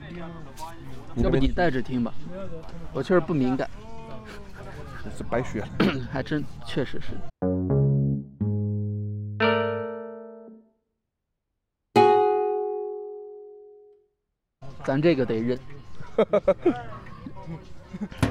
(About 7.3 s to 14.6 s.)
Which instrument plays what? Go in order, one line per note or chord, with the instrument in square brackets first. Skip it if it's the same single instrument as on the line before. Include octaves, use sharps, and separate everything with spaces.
[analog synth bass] F#2
C#2
[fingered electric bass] G#2
[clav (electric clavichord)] A3 A#4 D5
[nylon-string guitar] F#4 G#4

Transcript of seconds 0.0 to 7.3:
要不你带着听吧，我确实不敏感，是白学。还真确实是，